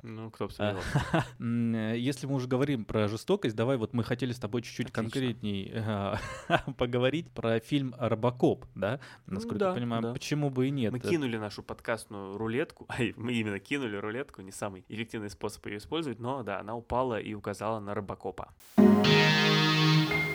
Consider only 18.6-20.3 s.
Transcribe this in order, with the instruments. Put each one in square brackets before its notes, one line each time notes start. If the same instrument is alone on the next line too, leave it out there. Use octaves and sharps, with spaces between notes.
[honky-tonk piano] G#2 F#3 G#3
[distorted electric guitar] D#3
[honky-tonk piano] G#4 C7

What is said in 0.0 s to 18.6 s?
Ну, кто бы Если мы уже говорим про жестокость, давай вот мы хотели с тобой чуть-чуть Отлично. Конкретней а, поговорить про фильм «Робокоп», да? Насколько да, я понимаю, да. почему бы и нет. Мы кинули нашу подкастную рулетку, ай, мы именно кинули рулетку, не самый эффективный способ ее использовать, но да, она упала и указала на Робокопа.